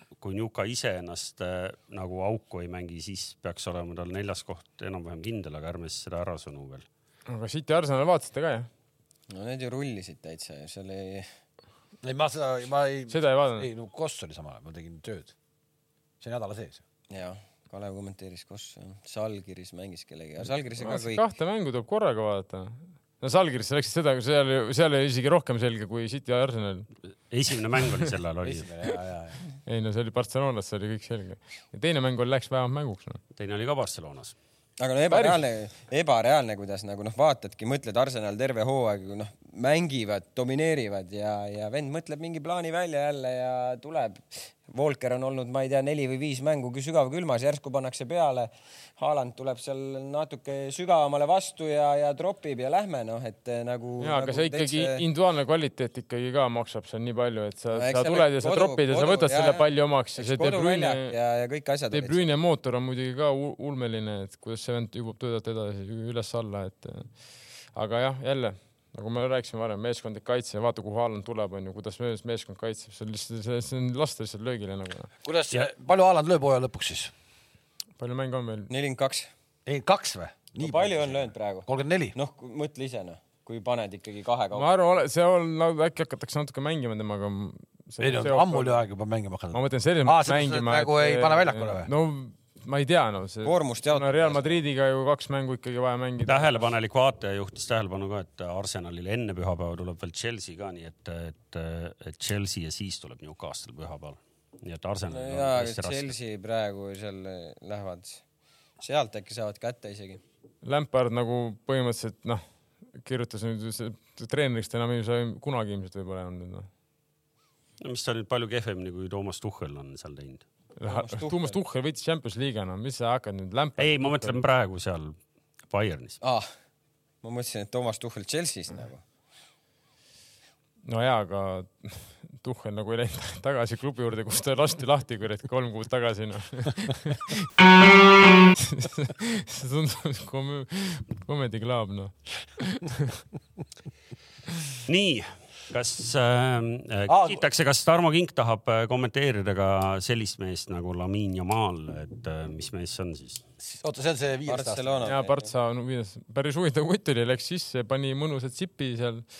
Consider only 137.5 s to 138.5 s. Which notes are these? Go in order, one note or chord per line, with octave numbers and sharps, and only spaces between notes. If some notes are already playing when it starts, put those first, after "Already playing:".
F#3
G3
F#3